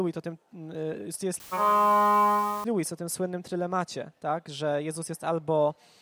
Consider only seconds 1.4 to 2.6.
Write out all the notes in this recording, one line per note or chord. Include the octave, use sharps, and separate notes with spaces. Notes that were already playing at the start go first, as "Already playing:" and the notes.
F#3
G#3